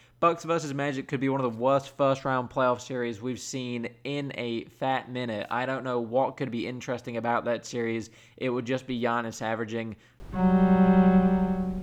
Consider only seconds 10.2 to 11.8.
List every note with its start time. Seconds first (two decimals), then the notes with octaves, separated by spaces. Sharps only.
10.35 F#3 G3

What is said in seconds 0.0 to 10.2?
Bucks versus Magic could be one of the worst first round playoff series we've seen in a fat minute. I don't know what could be interesting about that series. It would just be Giannis averaging